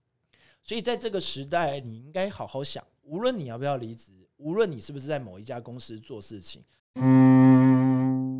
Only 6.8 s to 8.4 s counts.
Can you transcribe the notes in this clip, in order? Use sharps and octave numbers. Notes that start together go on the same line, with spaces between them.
C3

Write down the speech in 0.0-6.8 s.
所以在这个时代，你应该好好想，无论你要不要离职，无论你是不是在某一家公司做事情，